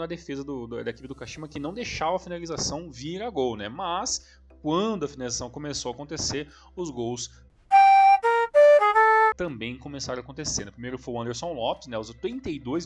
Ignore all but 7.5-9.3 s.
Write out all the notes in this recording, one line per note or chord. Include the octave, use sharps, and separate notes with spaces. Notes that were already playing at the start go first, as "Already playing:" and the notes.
G5
A#4
D5
G#4
A4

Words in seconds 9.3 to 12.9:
também começaram a acontecer. No primeiro foi o Anderson Lopes, né, aos 82,